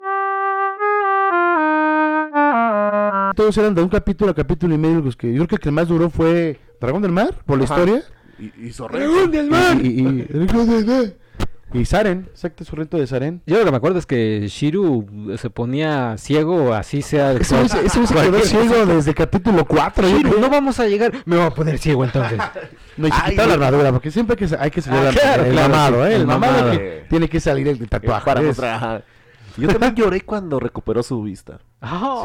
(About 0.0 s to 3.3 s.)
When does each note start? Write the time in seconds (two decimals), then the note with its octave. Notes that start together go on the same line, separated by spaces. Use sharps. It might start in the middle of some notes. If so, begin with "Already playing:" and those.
0.02 G4
0.80 G#4
1.04 G4
1.31 F4
1.56 D#4
2.33 D4
2.53 A#3
2.72 G#3
2.91 G#3
3.11 G3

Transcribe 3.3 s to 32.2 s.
todos eran de un capítulo a capítulo y medio. Los que, yo creo que el que más duró fue Dragón del Mar, por la Ajá. historia. Y, y. Y, y, y, y Saren, exacto, su reto de Saren. Yo lo que me acuerdo es que Shiru se ponía ciego, así sea. de se- ese güey se quedó ciego desde capítulo 4. Shiru, no vamos a llegar. Me voy a poner ciego entonces. No, y se quitaba la armadura, porque siempre hay que, hay que salir Ah, la- claro, el claro, mamado, sí, ¿eh? El, el mamado mamado. que tiene que salir el tatuaje. Para mostrar. Yo también lloré cuando recuperó su vista. Ah.